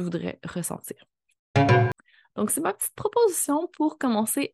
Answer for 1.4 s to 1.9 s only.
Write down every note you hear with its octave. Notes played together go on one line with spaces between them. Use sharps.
C#3
B2